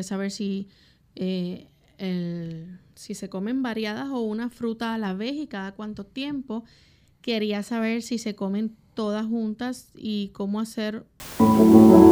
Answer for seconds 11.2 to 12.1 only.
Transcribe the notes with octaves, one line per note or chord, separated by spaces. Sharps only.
A2 B5
F#3 A3 E4
A2
F#3 A3 E4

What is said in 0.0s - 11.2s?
saber si, eh, si se comen variadas o una fruta a la vez y cada cuánto tiempo. Quería saber si se comen todas juntas y cómo hacer